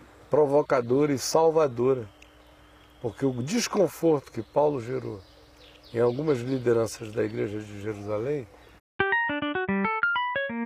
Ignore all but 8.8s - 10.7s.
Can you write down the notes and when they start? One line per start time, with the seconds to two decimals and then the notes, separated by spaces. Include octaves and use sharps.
9.00 G4
9.12 A#5
9.29 D4
9.42 D4
9.55 F#4
9.69 G3
9.85 A4
10.03 F6
10.16 B5
10.36 C#5
10.49 A#3